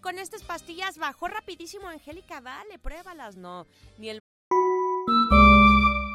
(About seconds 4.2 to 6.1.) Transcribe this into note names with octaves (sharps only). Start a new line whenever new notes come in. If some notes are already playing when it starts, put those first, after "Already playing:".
F#4 B5
A#3 E6
C2 G#3 D5 D6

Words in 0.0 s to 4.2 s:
con estas pastillas bajó rapidísimo, Angélica, dale, pruébalas. No, ni el